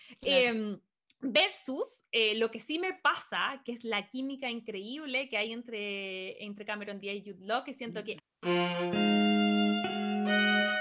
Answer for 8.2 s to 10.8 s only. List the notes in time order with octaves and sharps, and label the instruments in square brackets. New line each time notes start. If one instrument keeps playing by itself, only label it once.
[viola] F3 F4
[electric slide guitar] G#3 D#4 [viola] F5
[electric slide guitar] G#3 F#4
[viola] D#5 F#5